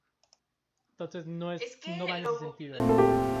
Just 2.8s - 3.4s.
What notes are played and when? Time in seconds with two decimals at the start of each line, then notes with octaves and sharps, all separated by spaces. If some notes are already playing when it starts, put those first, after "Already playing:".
Already playing: A#2 A3 C4
2.89 A4
2.98 G4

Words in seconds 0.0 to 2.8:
Entonces no es, que no va en lo, ese sentido.